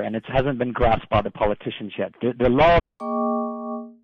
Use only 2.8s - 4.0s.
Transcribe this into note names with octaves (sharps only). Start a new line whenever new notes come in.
A#3 G#4 D#5 G5 C#6 D6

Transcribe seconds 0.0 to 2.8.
and it hasn't been grasped by the politicians yet. The, the law